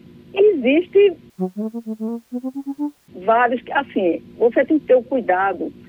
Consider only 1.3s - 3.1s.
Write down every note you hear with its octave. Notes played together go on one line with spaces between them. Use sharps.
F#3
G#3
A3
A#3
A3
A3
A#3
B3
C4
C#4
C#4
D4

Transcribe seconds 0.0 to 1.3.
existe